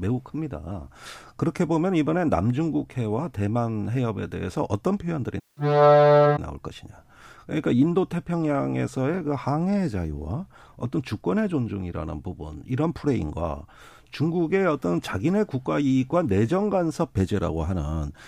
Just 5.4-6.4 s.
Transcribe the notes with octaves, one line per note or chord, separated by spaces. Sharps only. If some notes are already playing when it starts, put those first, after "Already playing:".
D3